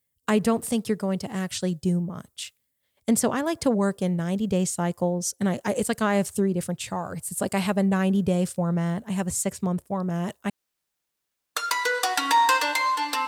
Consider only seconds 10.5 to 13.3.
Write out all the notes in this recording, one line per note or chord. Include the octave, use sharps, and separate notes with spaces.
F6
B5
B4
F#4
C#4
A#5
C5
D4
C6
D4
C4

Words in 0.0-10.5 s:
I don't think you're going to actually do much. And so I like to work in 90 day cycles. And I, I, it's like I have three different charts. It's like I have a 90 day format, I have a six month format, I